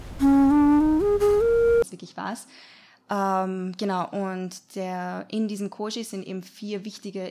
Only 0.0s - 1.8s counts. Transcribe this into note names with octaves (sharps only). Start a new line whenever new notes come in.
C#4
D4
D#4
G#4
G#4
A#4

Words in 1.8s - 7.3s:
es wirklich weiß. Ähm, genau, und der, in diesem Koji sind eben vier wichtige